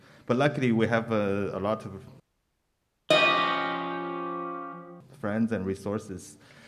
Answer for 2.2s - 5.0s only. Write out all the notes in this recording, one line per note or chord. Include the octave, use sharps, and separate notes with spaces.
F3 C#4 G4 D#5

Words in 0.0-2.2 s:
but luckily, we have uh, a lot of